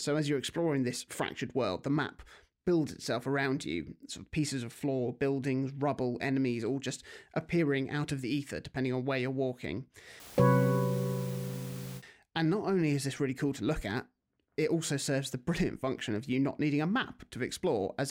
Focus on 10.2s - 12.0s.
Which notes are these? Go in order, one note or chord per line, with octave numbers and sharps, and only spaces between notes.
C3 F#3 B4 C#5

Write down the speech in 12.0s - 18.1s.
And not only is this really cool to look at, it also serves the brilliant function of you not needing a map to explore, as